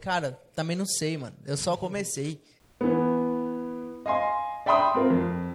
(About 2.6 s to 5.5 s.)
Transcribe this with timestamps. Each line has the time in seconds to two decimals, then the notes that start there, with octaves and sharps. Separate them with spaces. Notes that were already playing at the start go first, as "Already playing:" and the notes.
2.81 E3 B3
4.06 D#5 F5 G#5 C6
4.66 D5 E5 G5 B5 C6 D#6
4.95 C4 F4 A#4
5.10 F2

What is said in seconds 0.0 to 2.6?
cara, também não sei, mano. Eu só comecei.